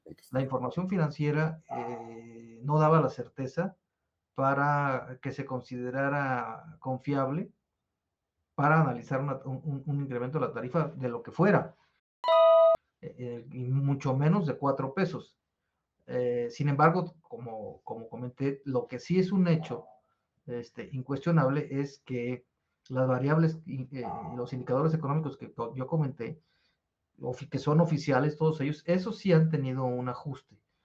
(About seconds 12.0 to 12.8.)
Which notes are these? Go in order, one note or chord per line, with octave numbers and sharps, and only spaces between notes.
E5 B5 D#6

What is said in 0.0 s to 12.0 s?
la información financiera no daba la certeza para que se considerara confiable para analizar un, incremento de la tarifa de lo que fuera,